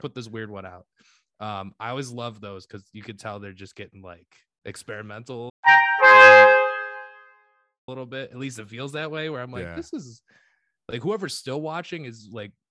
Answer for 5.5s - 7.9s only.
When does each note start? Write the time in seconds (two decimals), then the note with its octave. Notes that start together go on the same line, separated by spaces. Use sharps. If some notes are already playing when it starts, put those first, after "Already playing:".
5.65 G5 A#5
6.00 G#4 C5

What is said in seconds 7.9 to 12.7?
little bit at least it feels that way where i'm like Yeah. this is like whoever's still watching is like